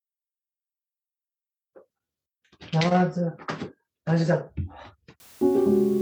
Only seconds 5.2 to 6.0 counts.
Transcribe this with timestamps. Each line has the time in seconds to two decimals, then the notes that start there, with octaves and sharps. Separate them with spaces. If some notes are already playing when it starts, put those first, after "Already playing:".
5.41 C#4 F#4
5.55 G4
5.66 G#3 F#4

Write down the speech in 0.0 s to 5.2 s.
然后这，然后就这样。